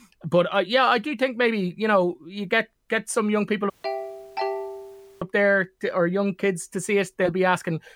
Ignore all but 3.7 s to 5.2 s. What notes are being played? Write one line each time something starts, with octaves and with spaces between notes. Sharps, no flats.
G4 E5 G5
G4 E5 G5 A5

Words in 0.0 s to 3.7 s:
But uh, yeah, I do think maybe you know you get get some young people